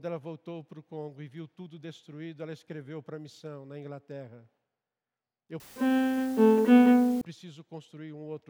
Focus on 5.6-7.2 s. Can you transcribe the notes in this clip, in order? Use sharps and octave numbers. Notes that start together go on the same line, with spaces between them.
C4
A3
B3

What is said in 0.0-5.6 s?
ela voltou para o Congo e viu tudo destruído, ela escreveu para a missão na Inglaterra: Eu